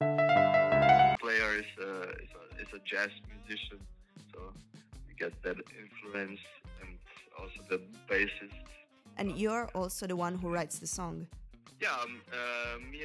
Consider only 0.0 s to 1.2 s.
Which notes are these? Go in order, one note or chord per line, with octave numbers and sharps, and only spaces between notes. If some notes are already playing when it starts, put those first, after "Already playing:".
D3 E5
E5
F5
G2 E5
E5
C#2 E5
F5
F#5
F#5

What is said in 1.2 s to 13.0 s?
player is a, is a, is a jazz musician, so we get that influence, and also the bassist. and you're also the one who writes the song. Yeah, um, uh, me